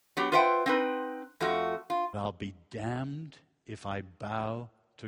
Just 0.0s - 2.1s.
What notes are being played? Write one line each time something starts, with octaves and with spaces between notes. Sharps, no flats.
F#3 B3 G4
F4 B4 C5 E5 F#5 G5
C4 D#4 B4
F2 A3 F4 F#4
F4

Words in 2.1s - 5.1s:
I'll be damned if I bow to